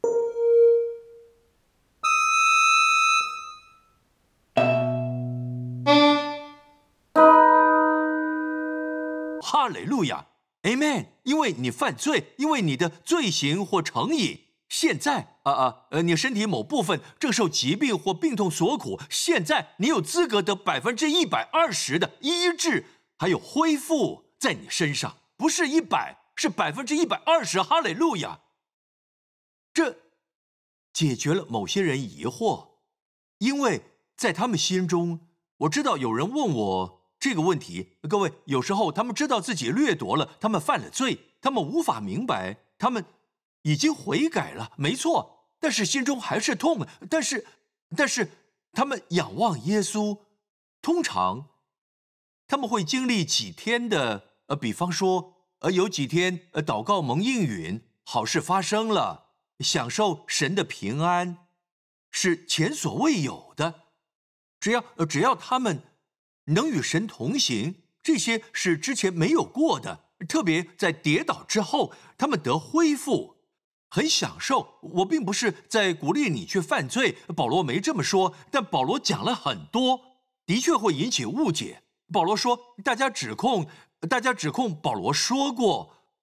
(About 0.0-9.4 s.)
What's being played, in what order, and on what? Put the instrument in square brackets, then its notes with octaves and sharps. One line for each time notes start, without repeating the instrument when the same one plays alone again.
[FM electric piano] A#4
[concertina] D#6 E6
[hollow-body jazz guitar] B2 E5
[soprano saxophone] D4
[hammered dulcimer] D#4 B4